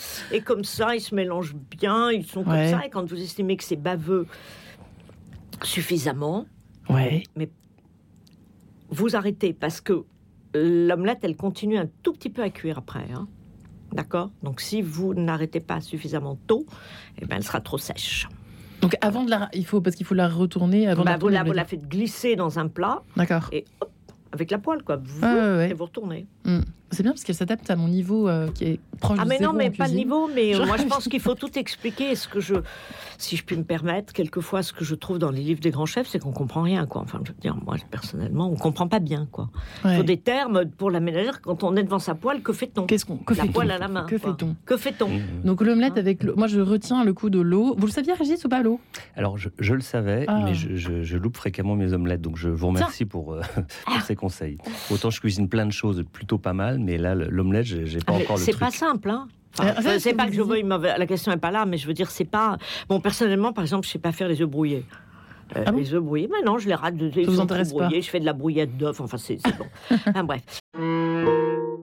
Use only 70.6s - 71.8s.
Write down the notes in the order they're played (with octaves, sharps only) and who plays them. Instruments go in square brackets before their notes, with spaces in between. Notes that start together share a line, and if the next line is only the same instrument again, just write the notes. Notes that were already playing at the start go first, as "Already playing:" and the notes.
[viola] E3
[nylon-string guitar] F4 A#4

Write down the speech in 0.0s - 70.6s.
Et comme ça, ils se mélangent bien. Ils sont comme ça. Et quand vous estimez que c'est baveux suffisamment, Ouais. vous arrêtez. Parce que l'omelette, elle continue un tout petit peu à cuire après. hein. D'accord Donc si vous n'arrêtez pas suffisamment tôt, eh ben, elle sera trop sèche. Donc avant de la, il faut parce qu'il faut la retourner avant. de Bah, la vous, la, vous la faites glisser dans un plat D'accord. et hop, avec la poêle, quoi. Vous, Ouais, ouais, ouais. Et vous retournez. Mm. C'est bien parce qu'elle s'adapte à mon niveau euh, qui est proche Ah de mais zéro non, mais pas le niveau, mais euh, Je- moi je pense qu'il faut tout expliquer. Ce que je, si je puis me permettre, quelquefois ce que je trouve dans les livres des grands chefs, c'est qu'on comprend rien, quoi. Enfin, je veux dire, moi personnellement, on comprend pas bien, quoi. Il Ouais. faut des termes pour la ménagère. Quand on est devant sa poêle, que fait-on? Qu'est-ce qu'on que La poêle à la main. Que fait-on? Que fait-on? Donc l'omelette avec le... moi je retiens le coup de l'eau. Vous le saviez Régis ou pas l'eau? Alors, je, je le savais, Ah. mais je, je- je loupe fréquemment mes omelettes, donc je vous remercie pour, euh, pour ces conseils. Autant je cuisine plein de choses plutôt pas mal, mais là, le- l'omelette, j'ai pas Ah, encore le C'est pas simple, hein. Enfin, Euh, ça, c'est pas que je veux, une mauvaise- la question n'est pas là, mais je veux dire, c'est pas. Bon, personnellement, par exemple, je sais pas faire les œufs brouillés. Euh, Ah bon les œufs brouillés, mais non, je les rate. De, ils vous sont trop intéresse pas brouillés. Je fais de la brouillette d'œufs. Enfin, c'est bon. enfin, bref.